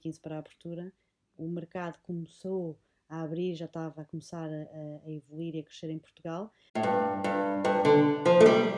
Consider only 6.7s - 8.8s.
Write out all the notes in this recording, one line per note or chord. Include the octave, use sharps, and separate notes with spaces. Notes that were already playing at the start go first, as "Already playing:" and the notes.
A2
G2
G2
G2
D3
F3
A3
G3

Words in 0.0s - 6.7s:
para a abertura. O mercado começou a abrir, já estava a começar a, a evoluir e a crescer em Portugal